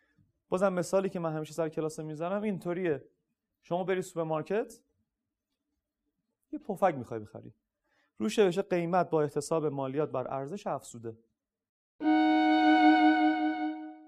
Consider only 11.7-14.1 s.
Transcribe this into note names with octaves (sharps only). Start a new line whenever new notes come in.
D#4 F#5